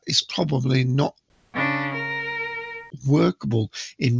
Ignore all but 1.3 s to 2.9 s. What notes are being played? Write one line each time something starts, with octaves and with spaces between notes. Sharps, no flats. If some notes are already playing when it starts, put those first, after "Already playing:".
C#3 D4
A#4